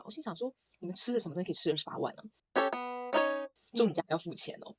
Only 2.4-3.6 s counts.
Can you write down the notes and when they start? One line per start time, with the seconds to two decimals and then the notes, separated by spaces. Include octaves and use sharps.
2.56 C#4 G4 A4 C#5
2.73 B3
3.13 C#4 D#4 F4 C#5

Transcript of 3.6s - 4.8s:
就你家要付钱哦。